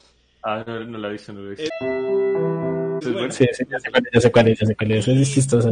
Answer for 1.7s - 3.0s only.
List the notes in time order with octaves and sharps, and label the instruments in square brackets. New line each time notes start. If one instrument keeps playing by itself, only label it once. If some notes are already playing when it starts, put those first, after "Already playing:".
Already playing: [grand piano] E5
C3
G3
E3
C3